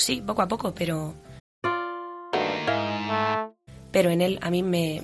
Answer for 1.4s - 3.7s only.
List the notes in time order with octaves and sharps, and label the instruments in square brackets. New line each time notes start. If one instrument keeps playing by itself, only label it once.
[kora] F4 D5
[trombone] G2 [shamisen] A3 F#4 [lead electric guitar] A#3 D#4
[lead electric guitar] G#2 [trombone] G#3 [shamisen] E4 A#4 F5
[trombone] A3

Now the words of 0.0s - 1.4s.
sí, poco a poco, pero,